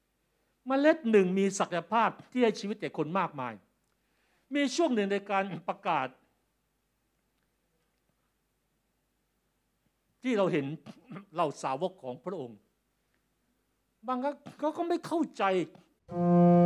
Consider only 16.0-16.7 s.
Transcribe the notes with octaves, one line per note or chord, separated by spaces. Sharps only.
F3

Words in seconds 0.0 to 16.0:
เมล็ดหนึ่งมีศักยภาพที่ให้ชีวิตแก่คนมากมายมีช่วงหนึ่งในการประกาศที่เราเห็นเราสาวกของพระองค์บางก็ก็ไม่เข้าใจ